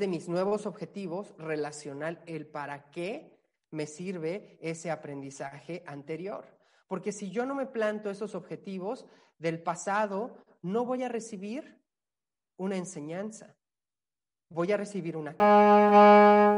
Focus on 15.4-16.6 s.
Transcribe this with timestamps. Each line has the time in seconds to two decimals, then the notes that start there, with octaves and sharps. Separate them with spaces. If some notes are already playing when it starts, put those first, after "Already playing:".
Already playing: G#3
15.91 G#3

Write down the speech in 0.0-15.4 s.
de mis nuevos objetivos, relacional el para qué me sirve ese aprendizaje anterior. Porque si yo no me planto esos objetivos del pasado, no voy a recibir una enseñanza, voy a recibir una